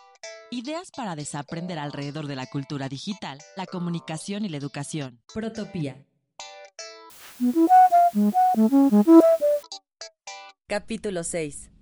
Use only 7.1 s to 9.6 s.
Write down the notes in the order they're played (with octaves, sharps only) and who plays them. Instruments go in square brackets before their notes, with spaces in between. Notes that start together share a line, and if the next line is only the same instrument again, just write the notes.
[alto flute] B3
E4
F#5
F5
G#3
F#5
A3
C#4
G#3
E4
E5
D5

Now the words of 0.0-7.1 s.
Ideas para desaprender alrededor de la cultura digital, la comunicación y la educación. Protopía.